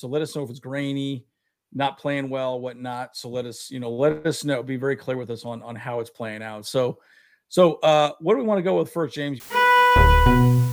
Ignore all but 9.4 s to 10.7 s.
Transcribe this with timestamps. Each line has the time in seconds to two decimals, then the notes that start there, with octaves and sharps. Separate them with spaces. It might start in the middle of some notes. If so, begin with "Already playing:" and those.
9.52 B4
9.96 D1
10.26 B2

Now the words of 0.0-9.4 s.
So let us know if it's grainy, not playing well, whatnot. So let us, you know, let us know. Be very clear with us on on how it's playing out. So, so uh, what do we want to go with first, James?